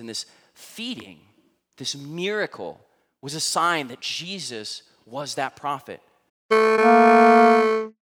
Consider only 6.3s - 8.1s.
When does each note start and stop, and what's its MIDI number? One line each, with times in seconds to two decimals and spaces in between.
6.51 6.75 57
6.78 7.84 57
6.78 7.63 58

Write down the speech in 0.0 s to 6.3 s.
And this feeding, this miracle, was a sign that Jesus was that prophet,